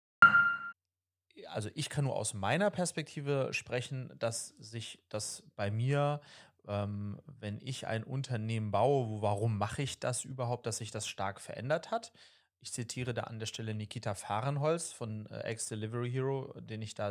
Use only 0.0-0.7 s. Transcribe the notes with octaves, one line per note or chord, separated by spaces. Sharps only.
F6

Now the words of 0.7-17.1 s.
also ich kann nur aus meiner Perspektive sprechen, dass sich das bei mir, ähm, wenn ich ein Unternehmen baue, warum mache ich das überhaupt, dass sich das stark verändert hat. Ich zitiere da an der Stelle Nikita Fahrenholz von äh, Ex-Delivery Hero, den ich da